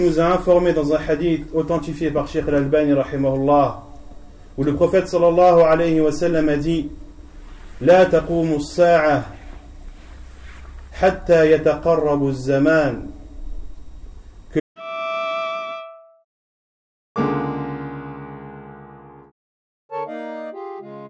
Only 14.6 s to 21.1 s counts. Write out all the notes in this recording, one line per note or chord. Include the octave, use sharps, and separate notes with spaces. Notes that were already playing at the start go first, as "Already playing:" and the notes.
E5 D6
C#2 D3 G#3 A#3 D6
D3 A4 A#4 C#5 A5
A#3 D#4 D5 D#5 F5
F4 G4 G#4
C#3 G#3 F4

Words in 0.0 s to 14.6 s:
nous a informé dans un hadith authentifié par Sheikh al-Albani où le prophète alayhi a dit لا تقوم الساعة حتى يتقرب الزمان que